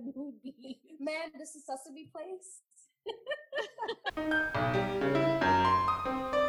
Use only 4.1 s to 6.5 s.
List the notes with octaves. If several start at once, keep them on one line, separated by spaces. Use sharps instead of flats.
D#4
G6
B1
G3
C#3
E4
F#2
C6
D#6
C4
D5